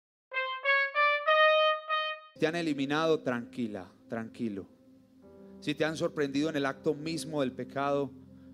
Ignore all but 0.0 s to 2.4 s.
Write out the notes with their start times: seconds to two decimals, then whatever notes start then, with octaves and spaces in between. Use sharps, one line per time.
0.32 C5
0.63 C#5
0.94 D5
1.26 D#5
1.89 D#5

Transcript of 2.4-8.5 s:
te han eliminado, tranquila, tranquilo. Si te han sorprendido en el acto mismo del pecado,